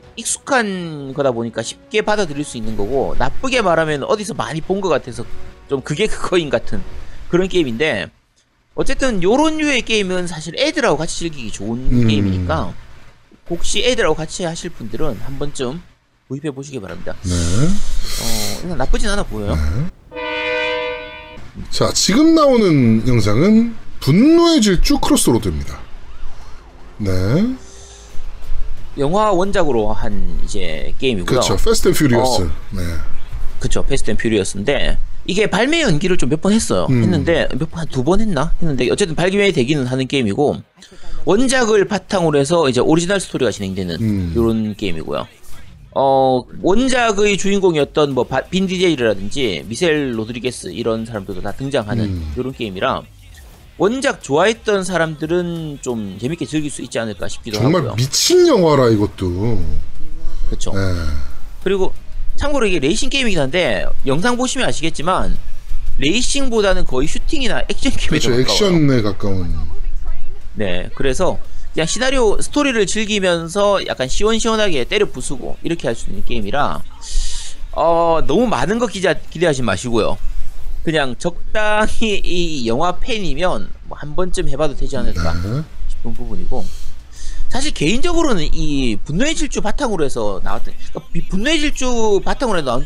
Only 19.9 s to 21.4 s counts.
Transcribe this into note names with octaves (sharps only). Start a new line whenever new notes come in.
D4 D#4 B4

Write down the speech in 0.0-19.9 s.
익숙한 거다 보니까 쉽게 받아들일 수 있는 거고 나쁘게 말하면 어디서 많이 본 것 같아서 좀 그게 그거인 같은 그런 게임인데 어쨌든 요런 류의 게임은 사실 애들하고 같이 즐기기 좋은 음. 게임이니까 혹시 애들하고 같이 하실 분들은 한 번쯤 구입해 보시기 바랍니다. 네. 어, 일단 나쁘진 않아 보여요.